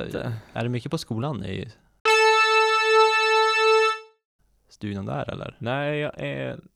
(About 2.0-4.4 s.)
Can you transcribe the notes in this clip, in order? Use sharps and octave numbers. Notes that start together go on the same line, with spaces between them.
A4 A5 E6